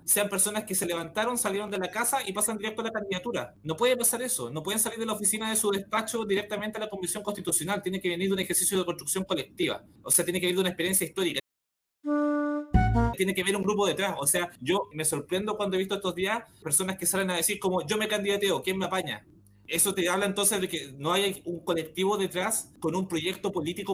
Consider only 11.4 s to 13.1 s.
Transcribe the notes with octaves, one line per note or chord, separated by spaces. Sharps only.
D4
A1 F#5
A#3